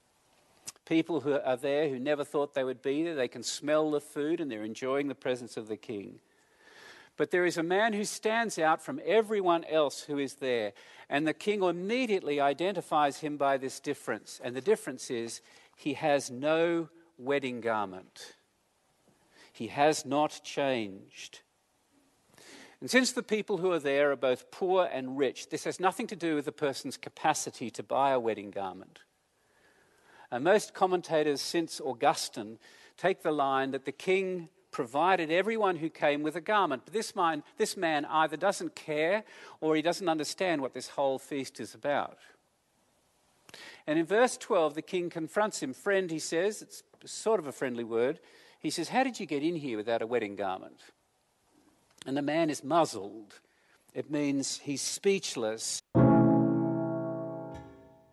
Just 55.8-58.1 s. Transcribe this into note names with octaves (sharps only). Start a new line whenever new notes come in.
C3 E3 A3 C#4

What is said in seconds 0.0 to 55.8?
People who are there who never thought they would be there, they can smell the food and they're enjoying the presence of the king. But there is a man who stands out from everyone else who is there. And the king immediately identifies him by this difference. And the difference is he has no wedding garment, he has not changed. And since the people who are there are both poor and rich, this has nothing to do with the person's capacity to buy a wedding garment. And most commentators since Augustine take the line that the king provided everyone who came with a garment. But this man, this man either doesn't care or he doesn't understand what this whole feast is about. And in verse 12, the king confronts him. Friend, he says, it's sort of a friendly word. He says, How did you get in here without a wedding garment? And the man is muzzled. It means he's speechless.